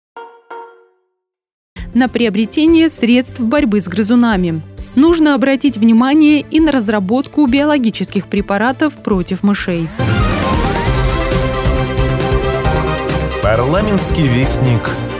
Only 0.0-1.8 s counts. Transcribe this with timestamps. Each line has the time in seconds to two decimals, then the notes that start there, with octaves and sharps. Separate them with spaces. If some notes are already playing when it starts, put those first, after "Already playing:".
0.16 F#4 A#4
0.50 F#4 A#4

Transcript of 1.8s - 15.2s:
на приобретение средств борьбы с грызунами нужно обратить внимание и на разработку биологических препаратов против мышей. Парламентский вестник